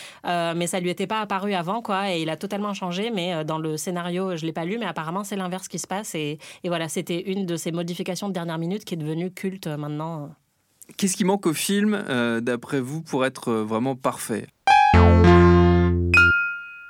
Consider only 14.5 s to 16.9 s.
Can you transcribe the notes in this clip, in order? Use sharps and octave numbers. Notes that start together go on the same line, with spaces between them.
G5 G#5
F2 A3
F3 F4
F6 D#7